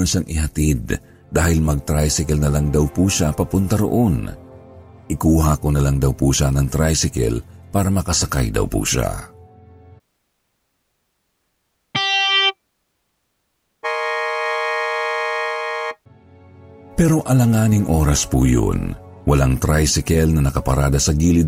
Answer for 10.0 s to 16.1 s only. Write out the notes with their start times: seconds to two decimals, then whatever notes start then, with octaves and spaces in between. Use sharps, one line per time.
11.96 G4
13.84 A#4 D#5 G#5 C6 C#6